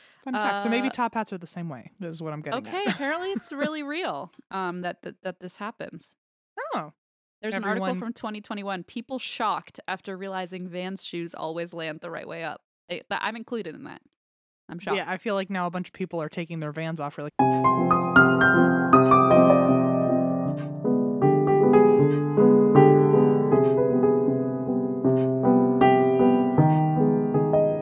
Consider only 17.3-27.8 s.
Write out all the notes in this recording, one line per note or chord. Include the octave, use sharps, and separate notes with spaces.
C3 G#5
C6
F3 C4
D#6
C3 F6
G6
F3 C4
C3 D#6
D6
F3 C4 D#5
D5
C3
F3 C4
D3
G#3 B3
D3 G4
G4
G#3 B3
G#4
D3
G#3 B3
D3 G4
G#3 B3
C3 G#4
B4
G3 B3
G#4
C3
G3 B3
C3
G3 B3
C3 G4
G3 B3
D#3
G#3 B3
D#3 G#4
D#5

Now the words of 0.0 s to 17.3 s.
Fun fact. So maybe Uh, top hats are the same way. Is what I'm getting. Okay, apparently it's really real. Um, that that, that this happens. Oh. There's an article from 2021. People shocked after realizing Vans shoes always land the right way up. They- that- I'm included in that. I'm shocked. Yeah, I feel like now a bunch of people are taking their Vans off really